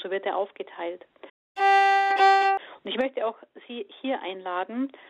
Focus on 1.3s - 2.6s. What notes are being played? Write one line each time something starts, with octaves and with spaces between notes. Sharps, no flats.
G4
G4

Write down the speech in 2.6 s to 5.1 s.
Und ich möchte auch Sie hier einladen,